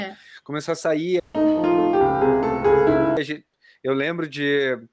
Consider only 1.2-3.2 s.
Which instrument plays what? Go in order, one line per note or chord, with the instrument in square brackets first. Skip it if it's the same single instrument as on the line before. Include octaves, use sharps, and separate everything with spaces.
[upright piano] A3 [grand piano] D#4
[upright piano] F3
[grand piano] F4
[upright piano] A3
[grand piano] G4
[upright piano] C#2
[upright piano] C3 [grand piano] G#4
[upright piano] A3 [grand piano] A4
[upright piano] C#2 [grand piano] G#4
[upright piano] C#2 [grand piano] E4